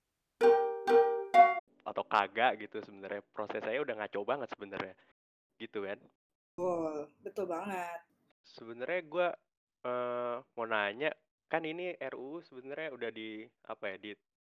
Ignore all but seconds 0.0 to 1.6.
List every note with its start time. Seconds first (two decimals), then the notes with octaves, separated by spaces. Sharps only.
0.41 G4 A#4
0.87 G4 A#4
1.34 F#4 F5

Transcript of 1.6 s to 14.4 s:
atau kagak gitu sebenarnya. Proses saya udah ngaco banget sebenarnya. Gitu kan. Betul betul banget. Sebenarnya gue uh, mau nanya kan ini RUU sebenarnya udah di apa ya di